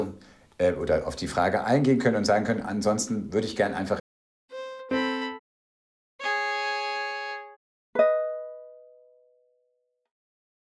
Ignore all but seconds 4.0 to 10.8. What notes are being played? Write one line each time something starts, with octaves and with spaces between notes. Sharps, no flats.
C5
C4 A4 B5
G#4 C#5
B4 D#5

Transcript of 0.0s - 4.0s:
so, äh, oder auf die Frage eingehen können und sagen können, ansonsten würde ich gern einfach